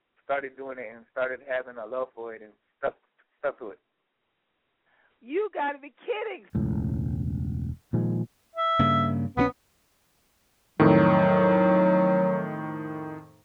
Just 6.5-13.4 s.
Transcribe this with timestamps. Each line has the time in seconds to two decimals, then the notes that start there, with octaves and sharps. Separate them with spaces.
6.55 E1 C#2 A2
7.93 A#2 D#3 F3 G#3
8.56 E5
8.79 G2 C#3 A#3
9.37 A#1 F3 B3 C#4
10.80 F2 A2 D#3 F#3